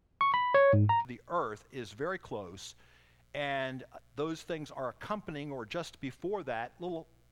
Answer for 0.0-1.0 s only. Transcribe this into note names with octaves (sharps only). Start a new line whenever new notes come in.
C#6
B5
C#5
G#2
A#5